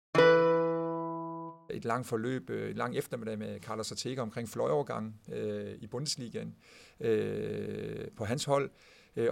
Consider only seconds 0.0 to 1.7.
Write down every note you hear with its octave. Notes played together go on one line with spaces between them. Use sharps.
E3 B4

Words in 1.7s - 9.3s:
et langt forløb, øh, en lang eftermiddag med Carlos Ortega omkring fløjovergangen øh, i Bundesligaen øh, på hans hold, øh,